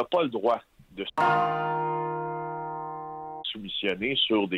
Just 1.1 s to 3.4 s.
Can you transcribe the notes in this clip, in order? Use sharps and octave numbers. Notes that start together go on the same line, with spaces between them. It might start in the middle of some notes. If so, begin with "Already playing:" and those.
D#3 F4